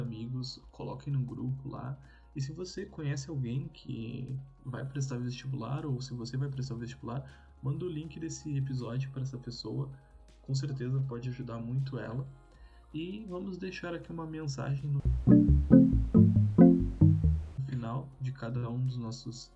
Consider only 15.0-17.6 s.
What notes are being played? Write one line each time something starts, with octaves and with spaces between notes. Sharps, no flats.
B1
B2 F#3 A3 D4
C#2
C#3 F3 A3 C4
A1
G#2 F3 A3
G#2
F3 A3 C4 F4
G1
G2 D#3
D#2